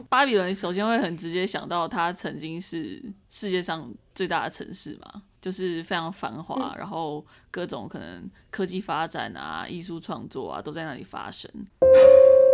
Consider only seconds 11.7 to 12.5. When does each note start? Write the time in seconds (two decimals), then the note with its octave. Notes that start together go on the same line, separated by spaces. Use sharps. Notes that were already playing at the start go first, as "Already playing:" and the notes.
11.82 C5
12.02 C#5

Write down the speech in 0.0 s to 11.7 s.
巴比伦首先会很直接想到，它曾经是世界上最大的城市嘛。就是非常繁华，然后各种可能科技发展啊、艺术创作啊都在那里发生。